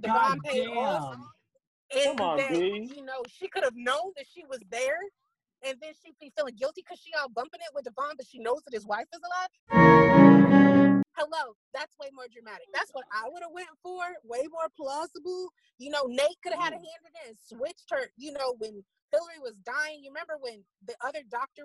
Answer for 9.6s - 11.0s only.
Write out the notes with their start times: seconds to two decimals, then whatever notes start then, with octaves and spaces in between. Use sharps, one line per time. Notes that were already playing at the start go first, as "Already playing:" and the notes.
9.72 D#2 C#3 E3 A#3 A#4 C#5
10.10 C#3 E3 G3 C#4
10.47 B2 G3 C#4